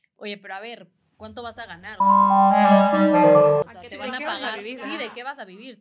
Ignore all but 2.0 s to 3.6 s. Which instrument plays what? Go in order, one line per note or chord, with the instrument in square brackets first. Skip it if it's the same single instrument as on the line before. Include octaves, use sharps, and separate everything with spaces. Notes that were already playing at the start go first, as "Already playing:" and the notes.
Already playing: [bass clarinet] G3 [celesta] B5
[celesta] C6
G5
[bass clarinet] G#3 [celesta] G#5
[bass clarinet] G3
[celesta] D#5
[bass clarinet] G3 [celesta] D#4
[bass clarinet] F3 [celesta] D5
[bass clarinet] D#3
[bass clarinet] D3 [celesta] D6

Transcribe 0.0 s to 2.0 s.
oye, pero a ver, ¿cuánto vas a ganar?